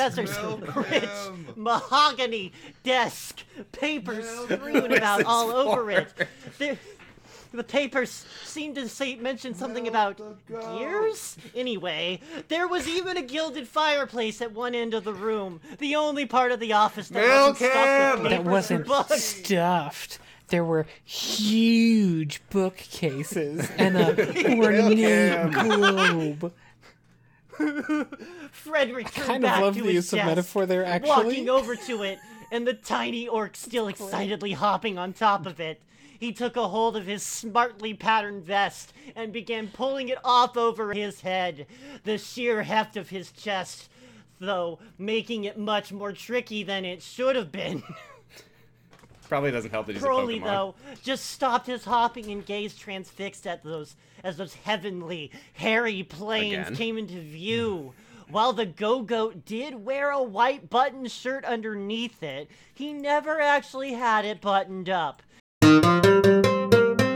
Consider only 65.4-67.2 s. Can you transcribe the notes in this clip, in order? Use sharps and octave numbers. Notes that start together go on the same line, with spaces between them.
D#3
F3
G3
G3
C4
A#3
C4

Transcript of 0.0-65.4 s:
professor's rich mahogany desk, papers strewn about all over it. The, the papers seem to say mention something about gears. Anyway, there was even a gilded fireplace at one end of the room, the only part of the office that wasn't stuffed with That papers wasn't and books. stuffed. There were huge bookcases and a ornate globe. Frederick turned kind of back love to the his use of desk, metaphor there, actually. Walking over to it, and the tiny orc still excitedly hopping on top of it. He took a hold of his smartly patterned vest and began pulling it off over his head. The sheer heft of his chest, though, making it much more tricky than it should have been. Probably doesn't help that he's a Crowley, Pokemon. though, just stopped his hopping and gazed transfixed at those as those heavenly, hairy planes Again. came into view. While the Gogoat did wear a white button shirt underneath it, he never actually had it buttoned up.